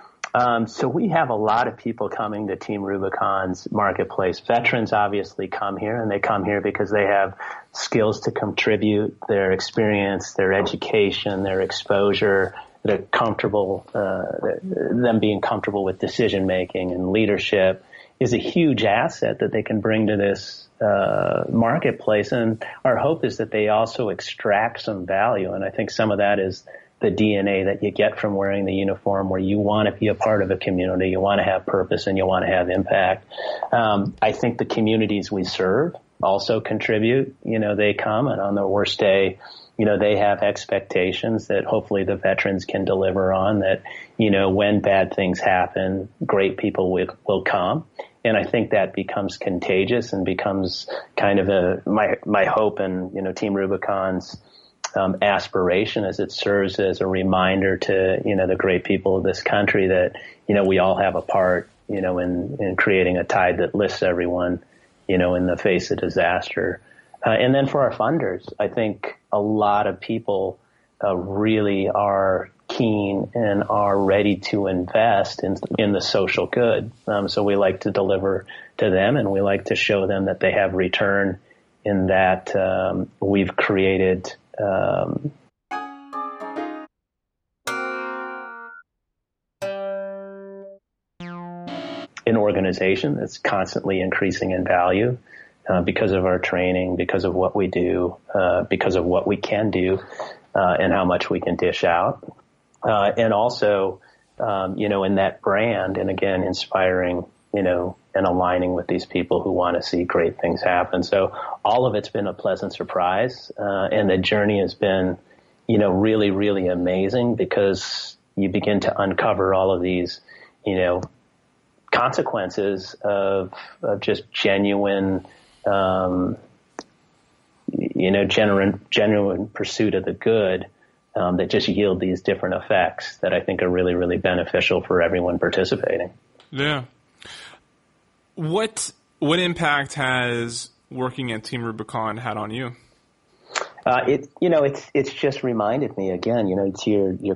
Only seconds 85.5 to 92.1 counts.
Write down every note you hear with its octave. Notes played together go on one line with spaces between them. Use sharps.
C#4 F#5 G#5 D#6
C4 G#4 D5
G#3 C#4 D#4
D#4 F4 G#4 A#5
A#3 C4 F#4 F6 F#6
G3
F3
C#4 D4 E4 F4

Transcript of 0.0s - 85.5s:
Um, so we have a lot of people coming to Team Rubicon's marketplace. Veterans obviously come here, and they come here because they have skills to contribute, their experience, their education, their exposure, they're comfortable, uh, them being comfortable with decision making and leadership is a huge asset that they can bring to this uh, marketplace. And our hope is that they also extract some value. And I think some of that is the DNA that you get from wearing the uniform where you want to be a part of a community, you want to have purpose and you want to have impact. Um, I think the communities we serve also contribute. You know, they come and on their worst day, you know, they have expectations that hopefully the veterans can deliver on that, you know, when bad things happen, great people will, will come. And I think that becomes contagious and becomes kind of a, my, my hope and, you know, Team Rubicon's, um, aspiration as it serves as a reminder to, you know, the great people of this country that, you know, we all have a part, you know, in, in creating a tide that lifts everyone, you know, in the face of disaster. Uh, and then for our funders, I think a lot of people uh, really are keen and are ready to invest in in the social good. Um, so we like to deliver to them, and we like to show them that they have return in that um, we've created um,